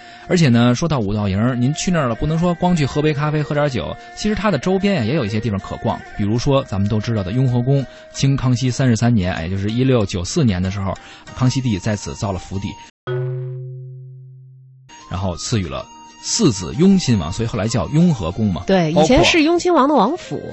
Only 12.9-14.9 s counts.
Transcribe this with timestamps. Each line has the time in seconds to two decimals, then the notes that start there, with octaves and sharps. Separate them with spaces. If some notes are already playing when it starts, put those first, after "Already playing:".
13.07 C3 F#4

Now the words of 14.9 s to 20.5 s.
然后赐予了四子雍亲王，所以后来叫雍和宫嘛。对，以前是雍亲王的王府。